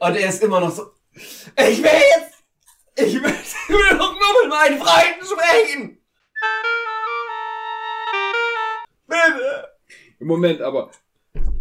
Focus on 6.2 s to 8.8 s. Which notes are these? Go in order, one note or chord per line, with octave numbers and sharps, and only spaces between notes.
A6
A4 G6
A#4 F6
A4 E6
E6
A#4 D6
A4 A#5
A4
G4
A#4
A4